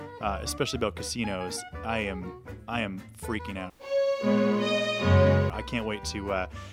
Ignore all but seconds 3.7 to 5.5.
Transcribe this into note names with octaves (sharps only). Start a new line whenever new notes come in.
C#5
A#2 G#3 B3
D#5
F#2 C#3 G#3 B3 C#5